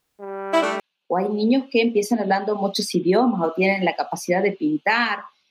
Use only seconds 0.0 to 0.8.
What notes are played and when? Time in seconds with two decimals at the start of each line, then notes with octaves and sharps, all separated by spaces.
0.20 G3
0.52 E4
0.61 A3 D4